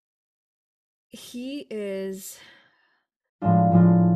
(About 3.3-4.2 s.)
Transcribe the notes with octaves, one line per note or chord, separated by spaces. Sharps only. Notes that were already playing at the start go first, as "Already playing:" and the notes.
A2 F3 G#3 D4 F4
A2 F3 G#3 D4 F4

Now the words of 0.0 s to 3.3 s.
he is